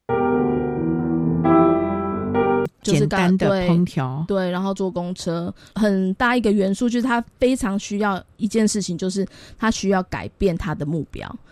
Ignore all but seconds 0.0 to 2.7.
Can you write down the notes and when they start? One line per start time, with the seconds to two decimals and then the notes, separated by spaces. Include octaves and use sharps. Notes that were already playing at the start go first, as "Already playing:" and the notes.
0.09 E1 G4 A#4
0.32 D2
0.54 D2
0.77 E2
0.99 E2
1.22 F1
1.44 F2 E4 G4
1.67 G3
1.89 G3
2.12 G1
2.34 G1 G4 A#4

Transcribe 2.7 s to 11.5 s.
简单的烹调，对，然后坐公车，很大一个元素就是他非常需要一件事情，就是他需要改变他的目标。